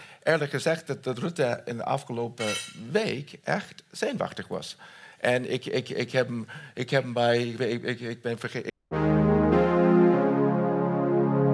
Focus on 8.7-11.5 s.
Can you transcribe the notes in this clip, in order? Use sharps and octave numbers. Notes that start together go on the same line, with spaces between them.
D#2 D#3 G#3
F3 G#3 C4 F4
C#3 F3 G#3